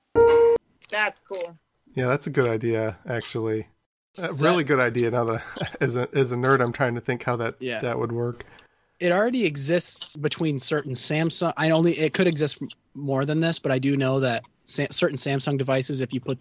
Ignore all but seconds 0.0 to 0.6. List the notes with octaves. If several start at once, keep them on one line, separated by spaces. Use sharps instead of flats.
A#4